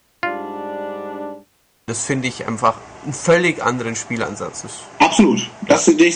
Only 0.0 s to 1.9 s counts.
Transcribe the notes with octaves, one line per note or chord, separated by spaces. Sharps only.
G#2 G3 D4 F4